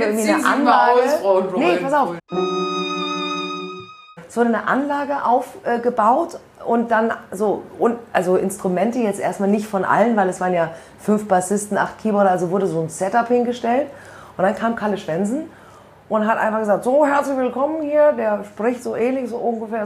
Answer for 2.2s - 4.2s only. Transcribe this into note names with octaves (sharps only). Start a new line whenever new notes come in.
F3 F#3 D4 F#4 D#6